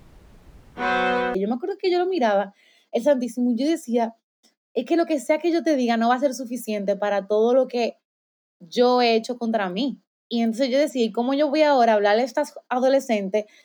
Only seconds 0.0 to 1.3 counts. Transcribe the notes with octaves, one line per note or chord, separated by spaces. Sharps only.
F#3 B3 B4 C5